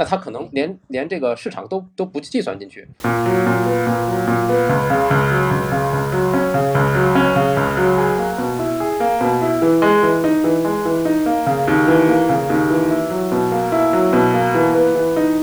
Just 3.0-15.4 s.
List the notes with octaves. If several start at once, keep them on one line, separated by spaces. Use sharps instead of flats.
A#2
F#3
A#2
B3
A#2
F#3
A#2
B3
C#2
C#3
C#2
F#3
C#2
C#3
C#2
F#3
C#4
C#3
C#2
F#3
C#4
C#3
C#2
F#3
G#4
A#3
B2
E4
G#4
A#3
B2
E4
E3
G#3
E3
D#4
E3
G#3
E3
D#4
A#3
C#3
D#2
E3
A#3
C#3
D#2
E3
E4
F#3
B2
A#3
E4
F#3
B2
A#3
E3
B3
E3
D#4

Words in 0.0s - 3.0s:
那他可能连连这个市场都都不计算进去。